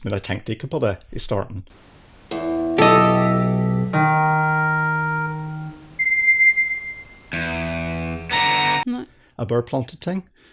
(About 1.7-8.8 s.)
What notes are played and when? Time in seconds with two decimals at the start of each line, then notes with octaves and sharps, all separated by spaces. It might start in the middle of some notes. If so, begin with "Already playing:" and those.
2.31 E2
2.78 B1 G4 A4 D#5
3.93 D#3 A#4
5.99 C7
7.33 E2
8.31 D3 B3 A#5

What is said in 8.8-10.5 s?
Nei. Jeg bare plantet ting.